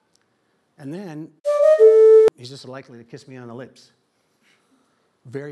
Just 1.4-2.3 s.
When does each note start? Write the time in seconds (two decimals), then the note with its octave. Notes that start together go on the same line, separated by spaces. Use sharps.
1.46 D5
1.62 D#5
1.79 A4